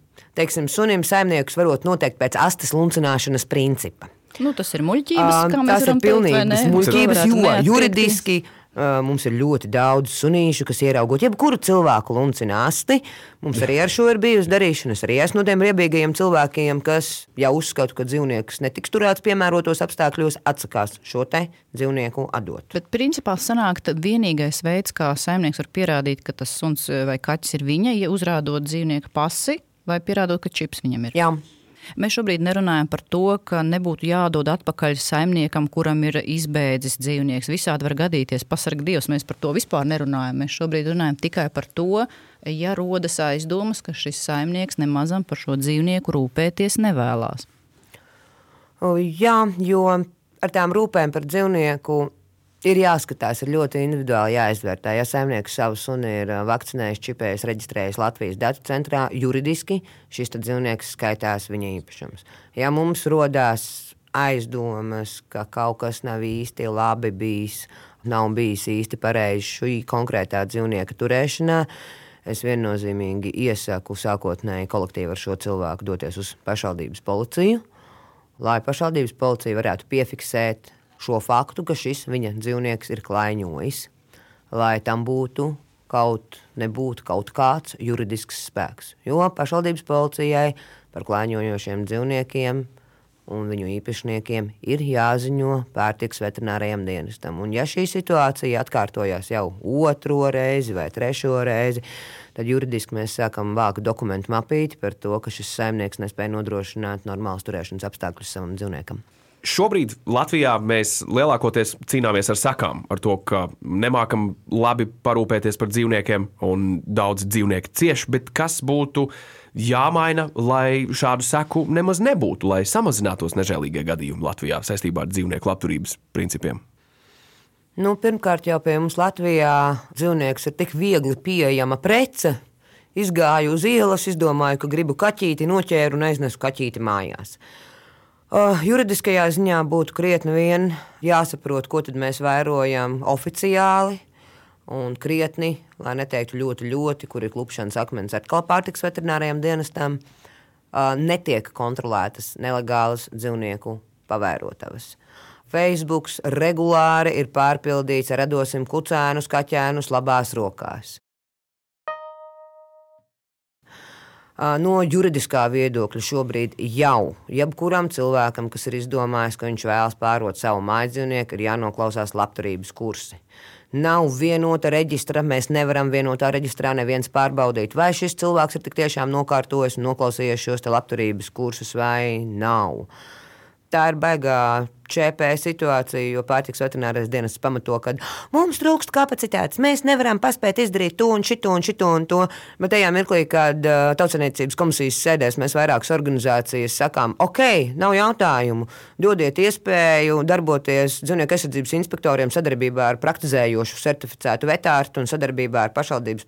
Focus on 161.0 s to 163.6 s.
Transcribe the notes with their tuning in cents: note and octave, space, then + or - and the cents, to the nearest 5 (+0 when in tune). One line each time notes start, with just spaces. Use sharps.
D#5 +0 A#5 +0